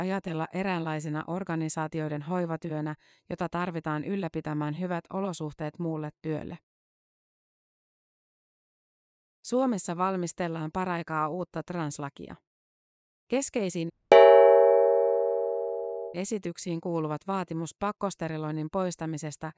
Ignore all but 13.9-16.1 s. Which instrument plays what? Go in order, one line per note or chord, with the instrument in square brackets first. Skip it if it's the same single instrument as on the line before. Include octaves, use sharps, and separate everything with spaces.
[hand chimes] G4 A#4 C#5 E5 G#5